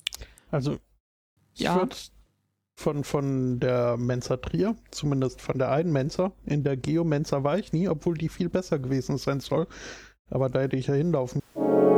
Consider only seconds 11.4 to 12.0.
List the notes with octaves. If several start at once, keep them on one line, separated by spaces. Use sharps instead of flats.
C#3 F#3 A3 C4 C#4 D#4